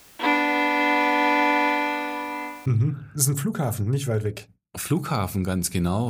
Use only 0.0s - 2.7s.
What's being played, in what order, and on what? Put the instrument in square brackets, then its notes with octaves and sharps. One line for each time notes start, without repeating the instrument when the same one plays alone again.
[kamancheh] B3 D4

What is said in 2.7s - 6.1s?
Mhm. Das ist ein Flughafen, nicht weit weg. Flughafen, ganz genau.